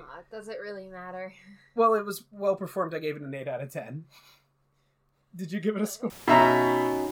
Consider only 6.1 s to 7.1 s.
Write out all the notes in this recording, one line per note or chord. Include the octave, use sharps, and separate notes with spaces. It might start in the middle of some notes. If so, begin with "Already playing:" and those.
B2 C#4 D#4 F#4 E5 A#5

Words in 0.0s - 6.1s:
Aw, does it really matter? Well, it was well performed. I gave it an 8 out of 10. Did you give it a score?